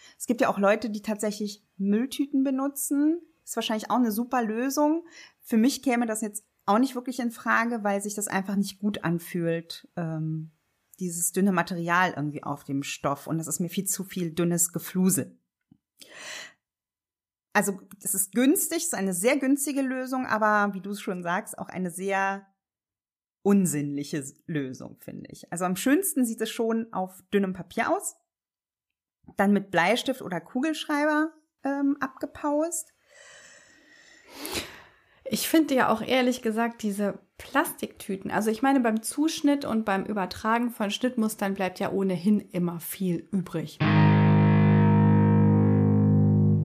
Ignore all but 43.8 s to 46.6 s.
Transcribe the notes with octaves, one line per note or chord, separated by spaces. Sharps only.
G#2 D#3